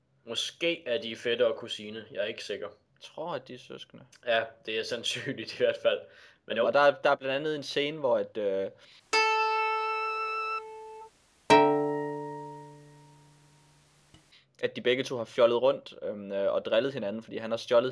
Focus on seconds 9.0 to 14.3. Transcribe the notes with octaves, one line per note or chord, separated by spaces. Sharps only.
A4 E6
D3 E5 G5 A#5